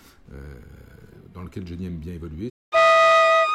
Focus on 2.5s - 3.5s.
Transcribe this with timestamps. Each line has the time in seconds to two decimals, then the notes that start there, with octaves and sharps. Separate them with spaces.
2.74 E5 D#6